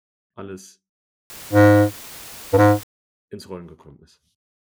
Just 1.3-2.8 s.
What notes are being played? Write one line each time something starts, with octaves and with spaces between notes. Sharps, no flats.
G#2
G2
G#2